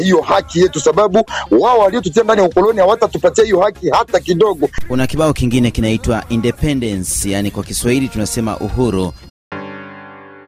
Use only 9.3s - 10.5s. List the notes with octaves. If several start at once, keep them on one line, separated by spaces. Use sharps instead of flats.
G2 D3 C#4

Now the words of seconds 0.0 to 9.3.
hiyo eh, haki yetu, sababu wao waliotutia ndani ya ukoloni hawatatupatia hiyo haki hata kidogo. Kuna kibao kingine kinaitwa Independence, yani kwa Kiswahili tunasema uhuru.